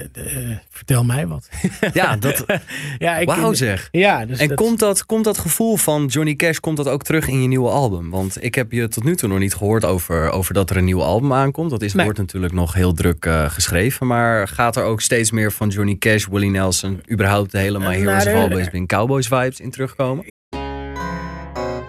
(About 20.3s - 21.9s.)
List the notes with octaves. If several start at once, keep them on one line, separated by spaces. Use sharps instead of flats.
C#2 C#3 D#5 F5
E3 F3 B4 C5
B2 B3 C#4 C5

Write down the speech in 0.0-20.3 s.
eh, vertel mij wat. Ja, dat, ja, ik, wauw zeg. Ja, dus En dat- komt, dat, komt dat gevoel van Johnny Cash komt dat ook terug in je nieuwe album? Want ik heb je tot nu toe nog niet gehoord over, over dat er een nieuw album aankomt. Dat is, Nee. wordt natuurlijk nog heel druk eh, geschreven. Maar gaat er ook steeds meer van Johnny Cash, Willie Nelson... überhaupt de hele My Eh, Heroes nou, of Always Been Cowboys vibes in terugkomen?